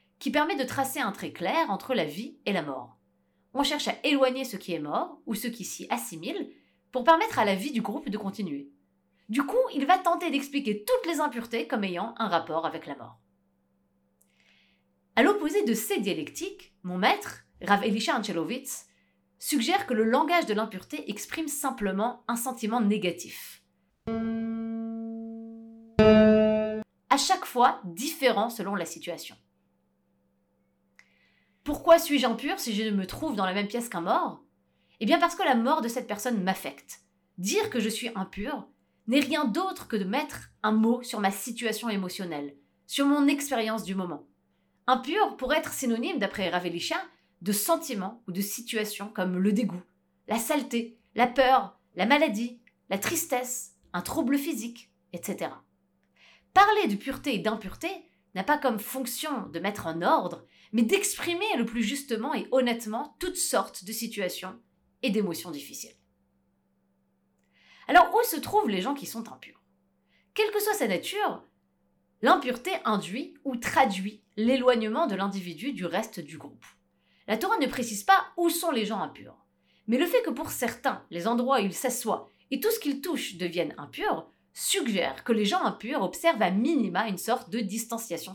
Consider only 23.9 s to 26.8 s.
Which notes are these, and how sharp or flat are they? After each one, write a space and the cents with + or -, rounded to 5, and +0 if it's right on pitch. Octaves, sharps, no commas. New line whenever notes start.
A3 +45
A3 -35